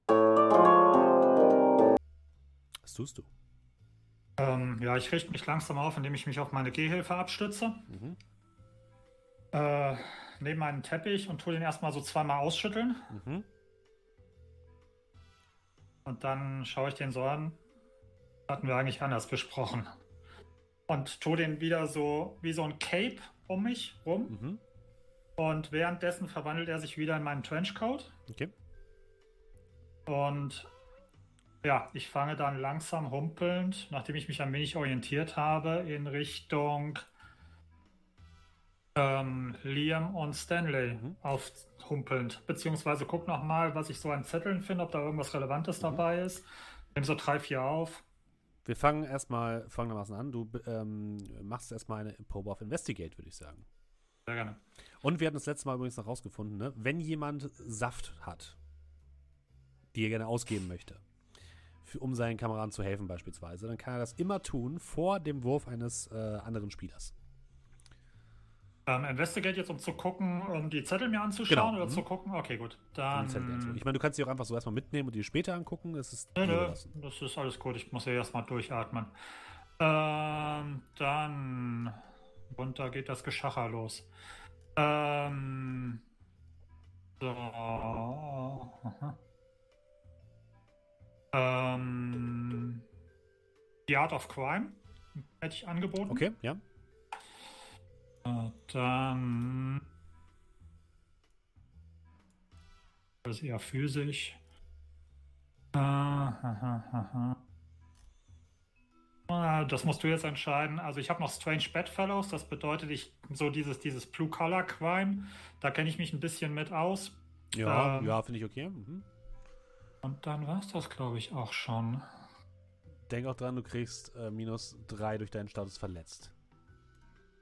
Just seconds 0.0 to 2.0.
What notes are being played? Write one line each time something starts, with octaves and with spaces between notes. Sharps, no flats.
A2 C#5
D5
F3 G#3
C#5
C3 C5
B4
D#3 G3
A#4
A2 A4